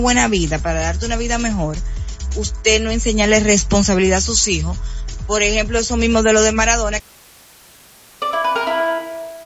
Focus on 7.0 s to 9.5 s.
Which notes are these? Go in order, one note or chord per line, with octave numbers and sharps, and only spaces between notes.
D5
E4
B4
A#4
E4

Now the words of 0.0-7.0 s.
buena vida, para darte una vida mejor, usted no enseñarle responsabilidad a sus hijos. Por ejemplo, eso mismo de lo de Maradona,